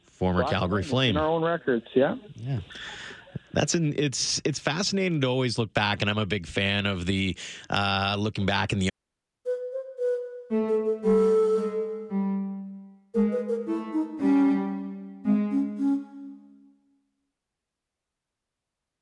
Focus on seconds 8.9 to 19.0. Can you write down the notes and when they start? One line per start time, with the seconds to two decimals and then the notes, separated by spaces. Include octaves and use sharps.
9.46 B4
9.73 C5
9.99 B4
10.51 A3 A4
10.68 A4
10.86 A4
11.04 G3 A4
11.57 G#3
12.10 G3
13.14 G#3 A#4
13.32 B4
13.49 A#4
13.67 A3 E4
13.93 D#4
14.19 G3 C#4
15.24 G#3 C4
15.51 C#4
15.78 C#4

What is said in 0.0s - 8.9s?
Former Calgary Flame. In our own records, yeah. Yeah. That's an it's it's fascinating to always look back, and I'm a big fan of the uh, looking back in the